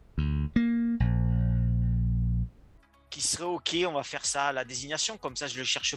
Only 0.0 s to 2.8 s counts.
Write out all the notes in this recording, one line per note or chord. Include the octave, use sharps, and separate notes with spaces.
D2
A#3
A#1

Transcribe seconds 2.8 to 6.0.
qui serait OK, on va faire ça, la désignation, comme ça je ne le cherche